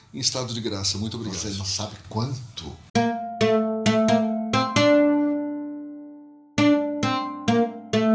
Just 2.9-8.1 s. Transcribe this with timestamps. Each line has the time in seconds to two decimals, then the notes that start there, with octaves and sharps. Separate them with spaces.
2.95 A#3
3.41 A3
3.86 A3
4.08 A#3
4.53 C4
4.76 D4
6.58 D4
7.03 C4
7.48 A#3
7.93 A3